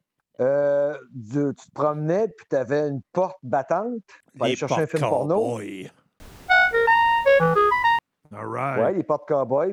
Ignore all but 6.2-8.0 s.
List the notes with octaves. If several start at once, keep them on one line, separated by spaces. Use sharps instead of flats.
F#5
A#4
A#5
C#5
E3
G#4
B5
A#5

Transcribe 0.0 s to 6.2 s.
Euh, de- tu te promenais, puis tu avais une porte battante pour aller chercher un film porno. cowboys.